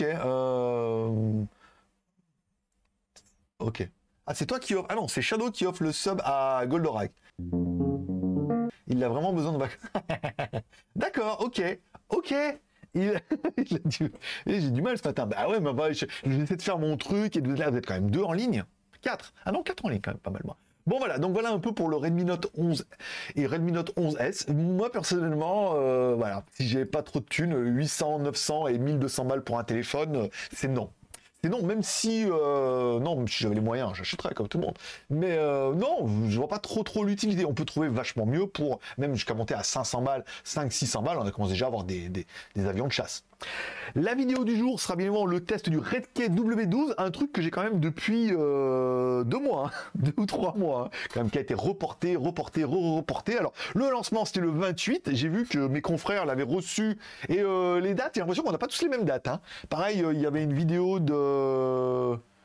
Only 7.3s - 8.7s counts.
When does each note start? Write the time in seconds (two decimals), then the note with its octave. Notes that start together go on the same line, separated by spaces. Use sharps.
7.39 F2
7.52 F2
7.66 F2
7.80 C#3
7.94 F#2
8.08 F#2
8.22 F#2
8.36 D3
8.50 A#3